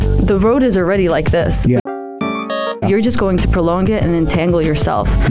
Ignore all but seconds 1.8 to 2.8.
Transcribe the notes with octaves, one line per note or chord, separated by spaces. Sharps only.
C#4 G4 F5
G3 A3 C#4 D6
C#6 D#6
C#5 D#5
A#4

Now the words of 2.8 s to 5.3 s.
but you're just going to prolong it and entangle yourself.